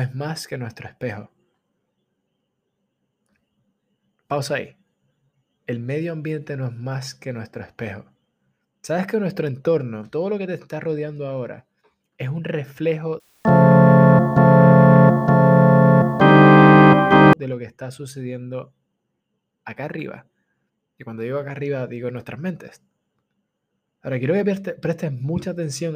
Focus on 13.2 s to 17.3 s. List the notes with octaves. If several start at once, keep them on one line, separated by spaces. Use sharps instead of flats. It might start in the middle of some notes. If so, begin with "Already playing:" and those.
C#3 F3 A3
C#3 F3 A3
C#3 F3 A3
D3 G3 C4 D#4 G4
D3 G3 C4 D#4 G4